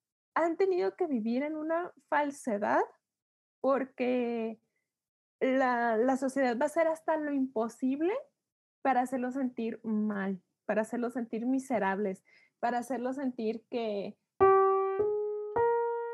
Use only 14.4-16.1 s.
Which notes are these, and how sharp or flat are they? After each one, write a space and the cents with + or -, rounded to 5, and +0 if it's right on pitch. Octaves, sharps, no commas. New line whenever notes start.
G4 -25
G#4 +15
A#4 +10